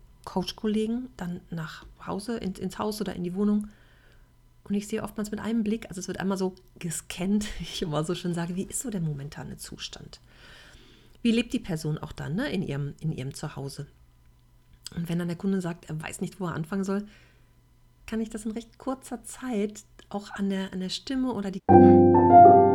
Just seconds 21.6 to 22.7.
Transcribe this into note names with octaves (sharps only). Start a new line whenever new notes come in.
G2 F3 C4 G5
A5
F5
G4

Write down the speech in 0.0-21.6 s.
Coach-Kollegen dann nach Hause, in, ins Haus oder in die Wohnung. Und ich sehe oftmals mit einem Blick, also es wird einmal so gescannt, wie ich immer so schön sage, wie ist so der momentane Zustand? Wie lebt die Person auch dann ne, in, ihrem, in ihrem Zuhause? Und wenn dann der Kunde sagt, er weiß nicht, wo er anfangen soll, kann ich das in recht kurzer Zeit auch an der, an der Stimme oder die